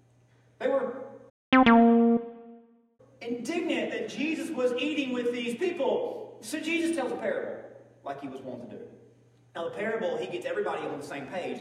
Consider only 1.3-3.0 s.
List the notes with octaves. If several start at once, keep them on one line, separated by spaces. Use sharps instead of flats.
C4
A#3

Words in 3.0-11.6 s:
indignant that Jesus was eating with these people. So Jesus tells a parable, like he was wont to do. Now, the parable, he gets everybody on the same page.